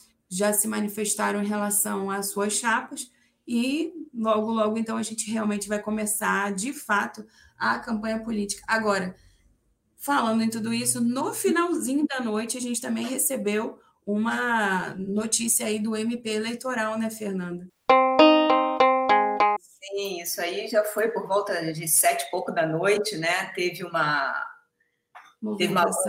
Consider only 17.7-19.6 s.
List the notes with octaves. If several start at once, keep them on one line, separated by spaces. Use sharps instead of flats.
C4
D#4
C4
C4
G#3
G#3